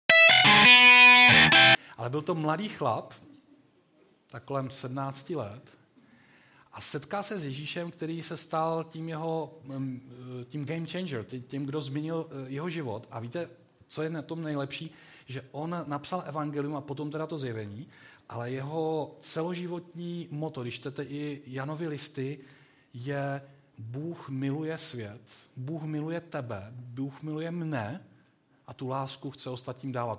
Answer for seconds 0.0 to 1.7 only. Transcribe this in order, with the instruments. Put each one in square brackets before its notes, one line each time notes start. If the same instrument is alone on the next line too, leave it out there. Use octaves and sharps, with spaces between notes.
[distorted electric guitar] E5
F5 F#5
D3 G#3
B3
D#2 A#2
E4 G5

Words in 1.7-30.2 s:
ale byl to mladý chlap, tak kolem 17 let, a setká se s Ježíšem, který se stal tím jeho mm, tím game changer, tím, kdo změnil eh, jeho život. A víte, co je na tom nejlepší? Že on napsal evangelium a potom teda to zjevení, ale jeho celoživotní moto, když čtete i Janovi listy, je Bůh miluje svět, Bůh miluje tebe, Bůh miluje mne a tu lásku chce ostatním dávat.